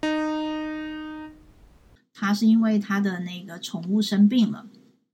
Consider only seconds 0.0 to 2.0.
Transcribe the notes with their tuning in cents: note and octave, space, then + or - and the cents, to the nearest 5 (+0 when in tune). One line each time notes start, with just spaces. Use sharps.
D#4 -15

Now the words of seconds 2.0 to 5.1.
她是因为她的那个宠物生病了。